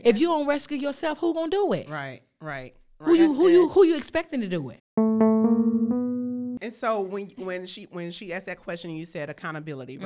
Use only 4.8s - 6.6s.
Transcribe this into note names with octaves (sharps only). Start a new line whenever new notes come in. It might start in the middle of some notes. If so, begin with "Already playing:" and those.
A3
A3
A#3
B3